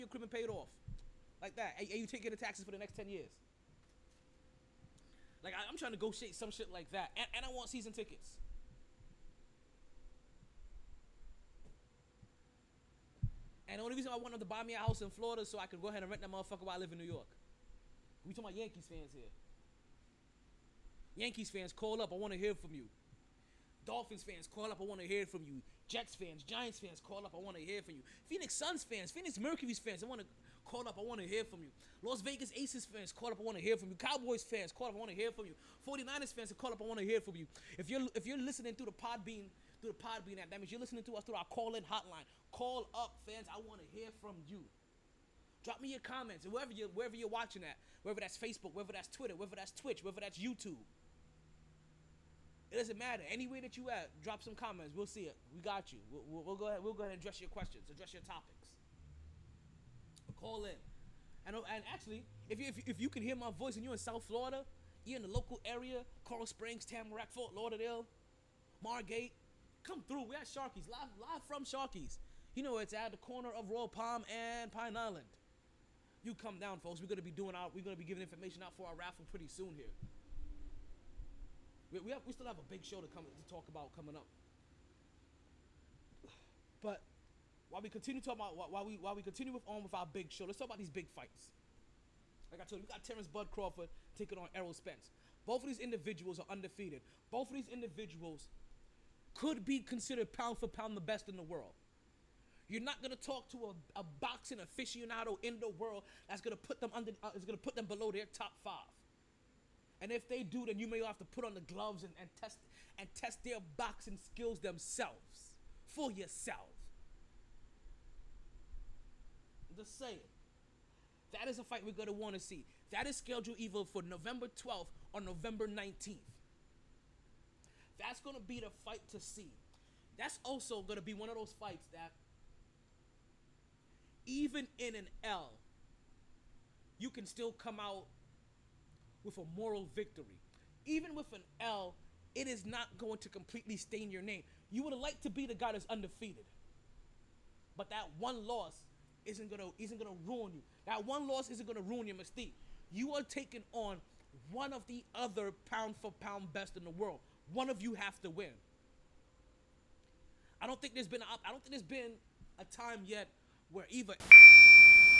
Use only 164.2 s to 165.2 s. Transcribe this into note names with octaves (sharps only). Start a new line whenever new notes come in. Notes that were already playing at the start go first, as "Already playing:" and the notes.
D7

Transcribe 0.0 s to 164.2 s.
me a crib and pay it off? Like that. And, and you take care the taxes for the next 10 years. Like I, I'm trying to negotiate some shit like that. And, and I want season tickets. And the only reason I want them to buy me a house in Florida so I can go ahead and rent that motherfucker while I live in New York. We talking about Yankees fans here. Yankees fans, call up. I want to hear from you. Dolphins fans, call up. I want to hear from you. Jets fans, Giants fans, call up. I want to hear from you. Phoenix Suns fans, Phoenix Mercury's fans, I want to call up. I want to hear from you. Las Vegas Aces fans, call up. I want to hear from you. Cowboys fans, call up. I want to hear from you. 49ers fans, call up. I want to hear from you. If you're if you're listening through the Podbean through the Podbean app, that means you're listening to us through our call-in hotline. Call up, fans. I want to hear from you. Drop me your comments, wherever you wherever you're watching at, whether that's Facebook, whether that's Twitter, whether that's Twitch, whether that's YouTube. It doesn't matter. Any way that you at, drop some comments. We'll see it. We got you. We'll, we'll, we'll go ahead. We'll go ahead and address your questions, address your topics. Call in. And, oh, and actually, if you, if, if you can hear my voice and you're in South Florida, you're in the local area, Coral Springs, Tamarac, Fort Lauderdale, Margate, come through. We're at Sharkey's, live, live from Sharkey's. You know, it's at the corner of Royal Palm and Pine Island. You come down, folks. We're gonna be doing our, we're gonna be giving information out for our raffle pretty soon here. We, we, have, we still have a big show to come to talk about coming up. But while we continue talking about while- we while we continue with on with our big show, let's talk about these big fights. Like I told you, we got Terrence Bud Crawford taking on Errol Spence. Both of these individuals are undefeated. Both of these individuals could be considered pound for pound the best in the world. You're not gonna talk to a, a boxing aficionado in the world that's gonna put them under uh, is gonna put them below their top five. And if they do, then you may have to put on the gloves and, and test and test their boxing skills themselves for yourself. Just saying. That is a fight we're gonna want to see. That is scheduled either for November 12th or November 19th. That's gonna be the fight to see. That's also gonna be one of those fights that, even in an L, you can still come out with a moral victory. Even with an L, it is not going to completely stain your name. You would like to be the guy that's undefeated. But that one loss isn't gonna isn't gonna ruin you. That one loss isn't gonna ruin your mystique. You are taking on one of the other pound for pound best in the world. One of you have to win. I don't think there's been a, I don't think there's been a time yet where either